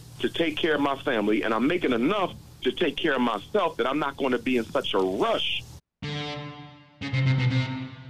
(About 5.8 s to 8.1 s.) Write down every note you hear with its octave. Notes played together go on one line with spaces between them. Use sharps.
D3
C#3
C3
C3
B2
C3